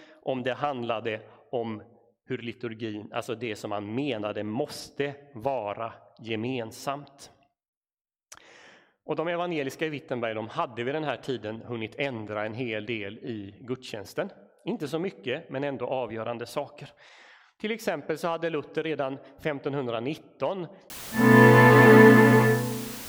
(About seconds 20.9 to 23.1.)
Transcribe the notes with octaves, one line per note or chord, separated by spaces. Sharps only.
B2 A3 B3 C#4 F4 A4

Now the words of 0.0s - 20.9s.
om det handlade om hur liturgin, alltså det som man menade måste vara gemensamt. Och de evangeliska i Wittenberg de hade vid den här tiden hunnit ändra en hel del i gudstjänsten. Inte så mycket, men ändå avgörande saker. Till exempel så hade Luther redan 1519